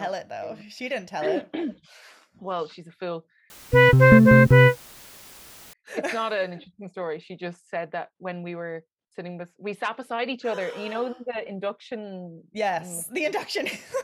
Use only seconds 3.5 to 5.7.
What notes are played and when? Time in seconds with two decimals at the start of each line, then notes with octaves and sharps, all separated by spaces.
3.73 C3 B4
3.93 C3
4.00 C5
4.12 A3
4.25 C5
4.31 C3
4.50 C3 B4